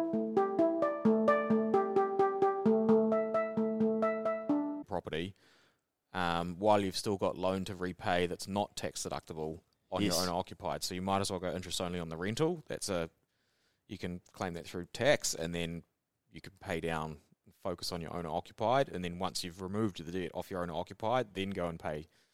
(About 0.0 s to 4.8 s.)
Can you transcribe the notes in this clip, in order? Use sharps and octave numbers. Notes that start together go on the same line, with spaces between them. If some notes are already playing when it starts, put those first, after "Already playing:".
Already playing: E4
A3
G4
E4
D5
A3
D5
A3
G4
G4
G4
G4
A3
A3
E5
E5
A3
A3
E5
E5
D4